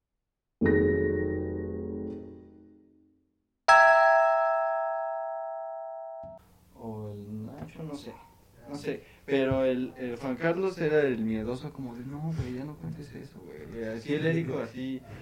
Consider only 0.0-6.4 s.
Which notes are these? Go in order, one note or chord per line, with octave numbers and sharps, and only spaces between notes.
F1 D#3 F#3 G#4 A#6
E5 G5 A#5 E6 G#6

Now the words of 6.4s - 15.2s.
o el Nacho, no sé, no sé. Pero el, el Juan Carlos era el miedoso, como de no, güey, ya no cuentes eso, güey. Y Así el Érico, así,